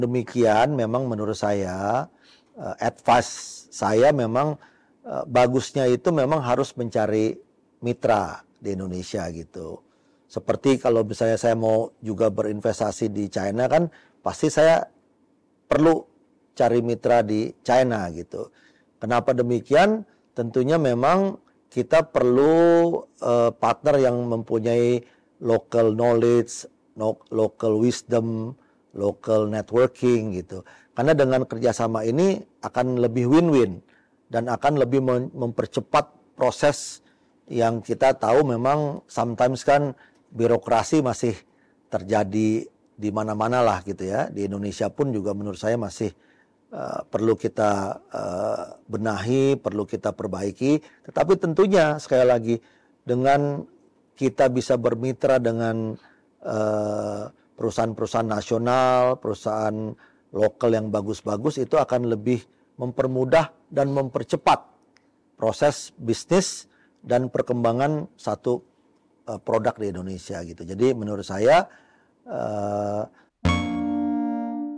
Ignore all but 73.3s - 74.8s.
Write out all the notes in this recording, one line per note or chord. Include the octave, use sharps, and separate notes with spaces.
F2 A#3 D4 C#6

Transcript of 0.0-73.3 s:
demikian memang menurut saya uh, advice saya memang uh, bagusnya itu memang harus mencari mitra di Indonesia gitu. Seperti kalau misalnya saya mau juga berinvestasi di China kan pasti saya perlu cari mitra di China gitu. Kenapa demikian? Tentunya memang kita perlu uh, partner yang mempunyai local knowledge, no, local wisdom, local networking gitu. Karena dengan kerjasama ini akan lebih win-win dan akan lebih mem- mempercepat proses yang kita tahu memang sometimes kan birokrasi masih terjadi di mana-mana lah gitu ya. Di Indonesia pun juga menurut saya masih uh, perlu kita uh, benahi, perlu kita perbaiki. Tetapi tentunya sekali lagi dengan kita bisa bermitra dengan uh, perusahaan-perusahaan nasional, perusahaan lokal yang bagus-bagus itu akan lebih mempermudah dan mempercepat proses bisnis dan perkembangan satu uh, produk di Indonesia gitu. Jadi menurut saya uh,